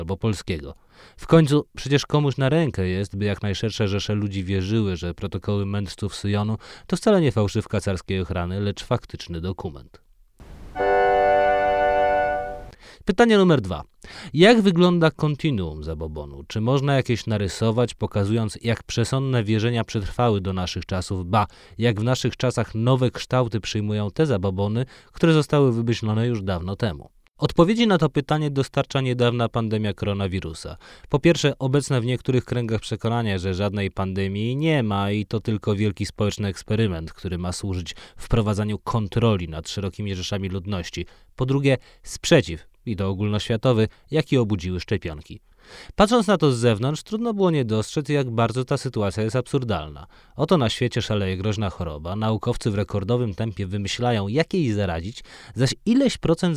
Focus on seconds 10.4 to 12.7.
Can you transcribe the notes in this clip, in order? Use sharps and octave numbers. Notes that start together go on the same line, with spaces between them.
G2 D4 F#5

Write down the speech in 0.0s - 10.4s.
albo polskiego. W końcu przecież komuś na rękę jest, by jak najszersze rzesze ludzi wierzyły, że protokoły mędrców Syjonu to wcale nie fałszywka carskiej ochrany, lecz faktyczny dokument.